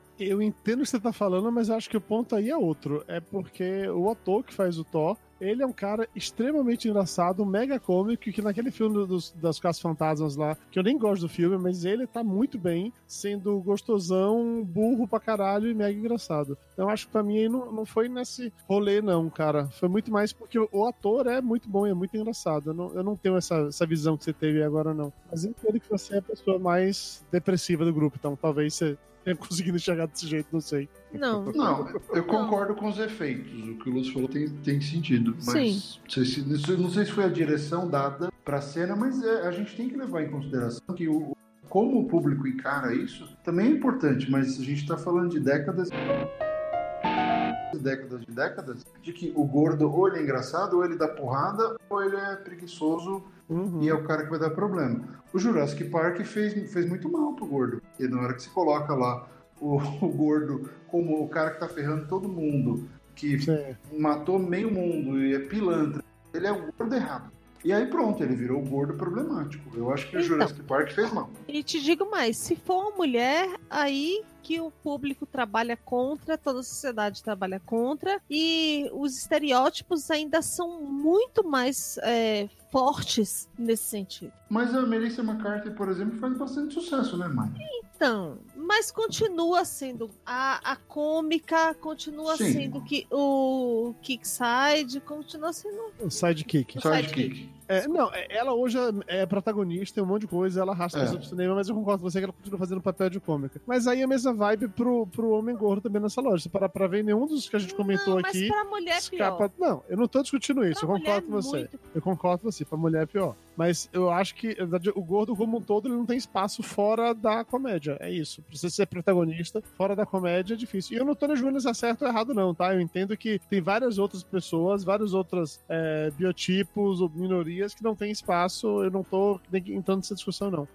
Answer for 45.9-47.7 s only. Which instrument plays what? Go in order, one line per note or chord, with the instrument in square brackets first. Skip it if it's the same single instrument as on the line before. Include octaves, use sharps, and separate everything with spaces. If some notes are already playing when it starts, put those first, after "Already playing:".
Already playing: [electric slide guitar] C3 D#3 A#3 [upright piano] C5
[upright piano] C#5
D#5
F5
[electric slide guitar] F#3 A#3 D#4 F#4 [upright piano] A5
[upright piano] F#5
F5
F#5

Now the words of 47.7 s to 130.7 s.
e décadas e décadas de que o gordo ou ele é engraçado, ou ele dá porrada, ou ele é preguiçoso Uhum. e é o cara que vai dar problema. O Jurassic Park fez, fez muito mal pro gordo, porque na hora que se coloca lá o, o gordo como o cara que tá ferrando todo mundo, que matou meio mundo e é pilantra, ele é o gordo errado. E aí pronto, ele virou o gordo problemático. Eu acho que o Então. Jurassic Park fez mal. E te digo mais, se for uma mulher, aí que o público trabalha contra, toda a sociedade trabalha contra, e os estereótipos ainda são muito mais é, fortes nesse sentido. Mas a Melissa McCarthy, por exemplo, faz bastante sucesso, né, mãe? Então, mas continua sendo a, a cômica, continua Sim. sendo que o Kickside, continua sendo O sidekick. O sidekick. É, não, é- ela hoje é protagonista, tem um monte de coisa, ela arrasta É. pessoas pro cinema, mas eu concordo com você que ela continua fazendo papel de cômica. Mas aí a mesma vibe pro, pro homem gordo também nessa loja. Se parar pra ver, nenhum dos que a gente comentou mas aqui. pra mulher é escapa... pior. Não, eu não tô discutindo isso, Pra eu concordo com você. muito. Eu concordo com você, pra mulher é pior. Mas eu acho que, na verdade, o gordo como um todo, ele não tem espaço fora da comédia. É isso. Pra você ser protagonista, fora da comédia é difícil. E eu não tô julgando se é certo ou errado, não, tá? Eu entendo que tem várias outras pessoas, vários outros é, biotipos ou minorias que não têm espaço. Eu não tô nem entrando nessa discussão, não.